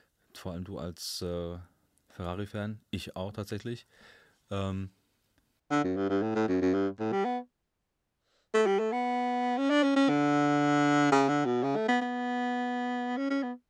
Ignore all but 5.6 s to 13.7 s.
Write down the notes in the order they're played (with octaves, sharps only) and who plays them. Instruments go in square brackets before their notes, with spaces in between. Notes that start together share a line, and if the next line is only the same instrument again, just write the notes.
[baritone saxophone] D3
F#2
G2
G2
A2
A2
F#2
F#2
G2
A2
G3
B3
A3
G3
A3
B3
C#4
D4
C#4
C#4
D3
C#3
D3
B2
C#3
A3
B3
B3
C#4
C#4
B3